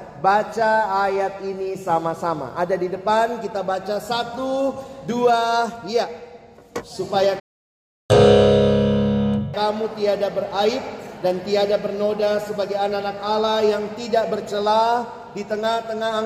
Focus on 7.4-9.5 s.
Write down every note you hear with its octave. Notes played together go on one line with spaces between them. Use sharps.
C#2 G#2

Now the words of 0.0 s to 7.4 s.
Baca ayat ini sama-sama. Ada di depan kita baca satu, dua, ya supaya